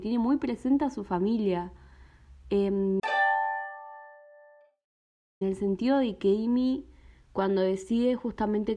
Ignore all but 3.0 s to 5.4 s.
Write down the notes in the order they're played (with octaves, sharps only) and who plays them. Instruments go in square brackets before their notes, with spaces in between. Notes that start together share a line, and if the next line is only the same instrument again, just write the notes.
[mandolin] D5 G5 A5